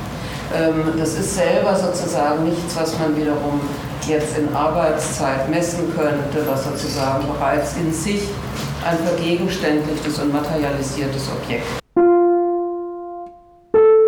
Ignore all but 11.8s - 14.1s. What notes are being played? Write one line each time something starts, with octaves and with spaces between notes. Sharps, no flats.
F4
A4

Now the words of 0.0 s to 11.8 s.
Ähm, das ist selber sozusagen nichts, was man wiederum jetzt in Arbeitszeit messen könnte, was sozusagen bereits in sich ein vergegenständlichtes und materialisiertes Objekt